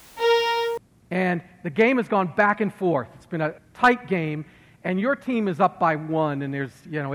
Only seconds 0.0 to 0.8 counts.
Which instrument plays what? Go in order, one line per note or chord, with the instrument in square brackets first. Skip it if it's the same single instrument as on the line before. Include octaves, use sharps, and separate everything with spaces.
[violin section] A#4